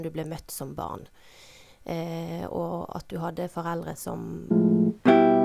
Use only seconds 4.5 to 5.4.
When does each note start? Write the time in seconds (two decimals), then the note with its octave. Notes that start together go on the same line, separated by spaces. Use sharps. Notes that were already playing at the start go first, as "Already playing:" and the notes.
Already playing: A2 F3 G#3
5.05 B2 G3 B3 E4 G4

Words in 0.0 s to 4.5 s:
du ble møtt som barn. Eh, og at du hadde foreldre som